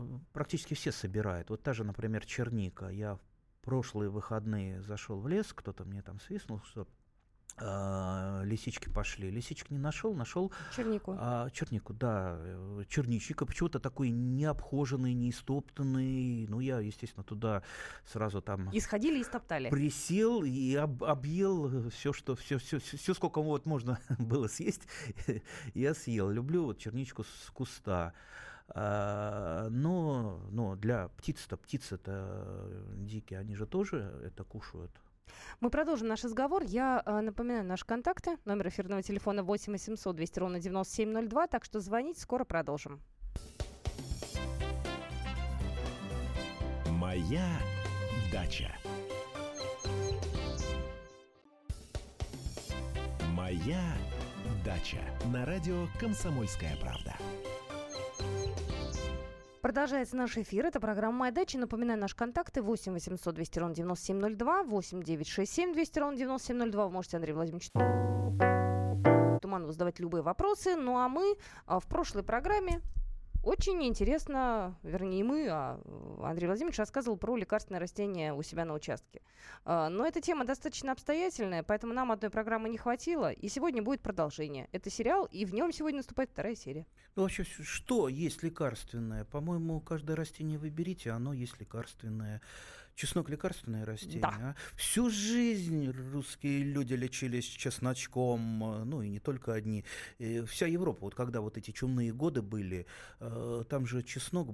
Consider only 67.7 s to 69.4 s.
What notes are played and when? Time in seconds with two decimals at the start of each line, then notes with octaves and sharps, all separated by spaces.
67.75 G2 A#2 F#3 B3
68.40 F#3 B3 F#4
69.05 A#2 E3 A#3 D4 G4